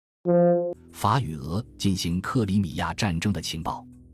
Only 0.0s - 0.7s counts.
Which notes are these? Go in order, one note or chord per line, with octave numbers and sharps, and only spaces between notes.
F3